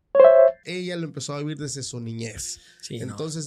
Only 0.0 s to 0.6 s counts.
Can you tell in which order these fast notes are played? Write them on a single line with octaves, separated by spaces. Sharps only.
C#5 C5 E5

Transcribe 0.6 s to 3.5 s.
ella lo empezó a vivir desde su niñez. Sí, no. Entonces,